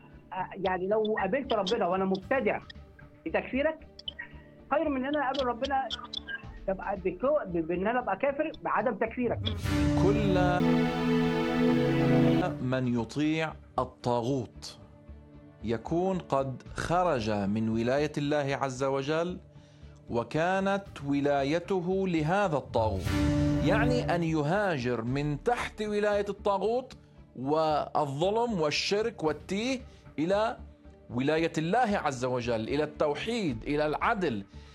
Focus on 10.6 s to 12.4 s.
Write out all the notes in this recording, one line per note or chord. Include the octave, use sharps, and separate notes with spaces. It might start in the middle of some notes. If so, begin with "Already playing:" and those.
Already playing: E3 B3 A4
C#3 E3 B3 E4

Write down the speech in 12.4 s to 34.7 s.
من يطيع الطاغوت. يكون قد خرج من ولاية الله عز وجل وكانت ولايته لهذا الطاغوت. يعني أن يهاجر من تحت ولاية الطاغوت والظلم والشرك والتيه إلى ولاية الله عز وجل إلى التوحيد إلى العدل